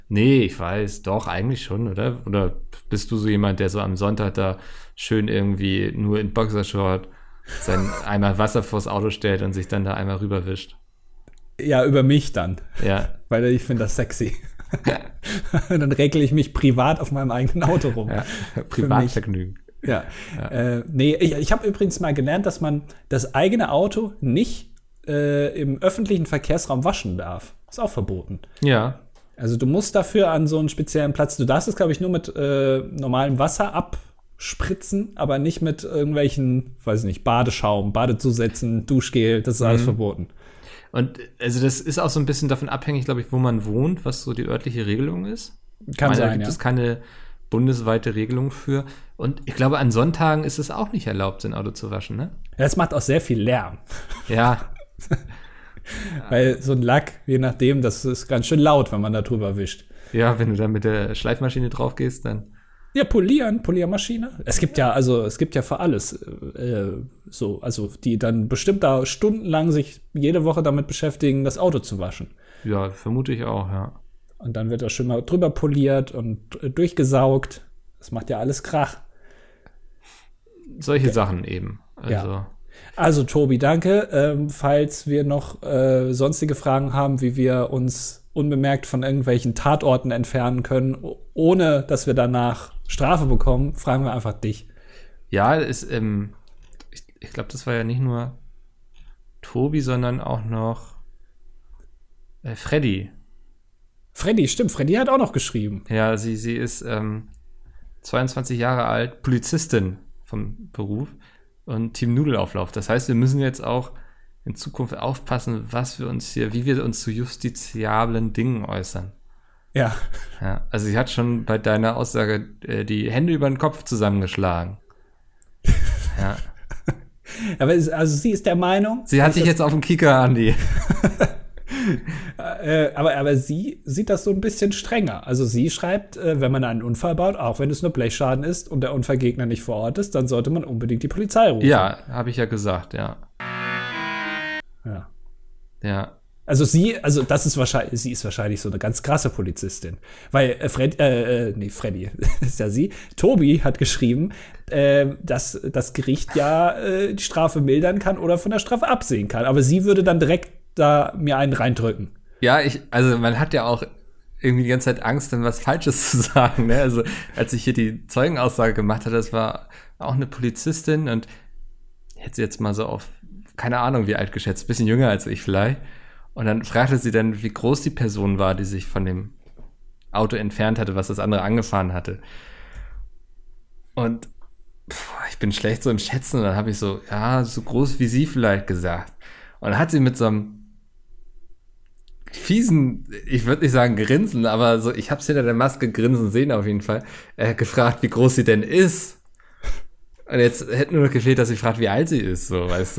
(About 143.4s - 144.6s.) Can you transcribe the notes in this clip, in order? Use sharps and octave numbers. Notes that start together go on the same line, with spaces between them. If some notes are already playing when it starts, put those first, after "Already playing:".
Already playing: B2 F#3 A#3
B3 B4
D#3 G#3 E4 E5
D#4 D#5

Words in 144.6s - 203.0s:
ja. Ja. Also sie, also das ist wahrscheinlich, sie ist wahrscheinlich so eine ganz krasse Polizistin. Weil äh, Fred, äh, äh, nee, Freddy ist ja sie. Tobi hat geschrieben, äh, dass das Gericht ja äh, die Strafe mildern kann oder von der Strafe absehen kann. Aber sie würde dann direkt da mir einen reindrücken. Ja, ich, also man hat ja auch irgendwie die ganze Zeit Angst, dann was Falsches zu sagen. Ne? Also als ich hier die Zeugenaussage gemacht hatte, das war auch eine Polizistin und hätte sie jetzt mal so auf, keine Ahnung wie alt geschätzt, bisschen jünger als ich vielleicht. Und dann fragte sie dann, wie groß die Person war, die sich von dem Auto entfernt hatte, was das andere angefahren hatte. Und pff, ich bin schlecht so im Schätzen. Und dann habe ich so, ja, so groß wie sie vielleicht gesagt. Und dann hat sie mit so einem fiesen, ich würde nicht sagen Grinsen, aber so, ich hab's hinter der Maske grinsen sehen auf jeden Fall, äh, gefragt, wie groß sie denn ist. Und jetzt hätte nur noch gefehlt, dass sie fragt, wie alt sie ist, so, weißt